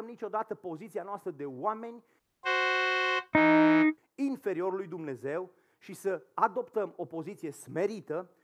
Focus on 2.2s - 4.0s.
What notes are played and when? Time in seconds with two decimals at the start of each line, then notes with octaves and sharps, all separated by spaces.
2.45 F#4 C5
3.35 E3 D#4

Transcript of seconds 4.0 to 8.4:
inferior lui Dumnezeu și să adoptăm o poziție smerită,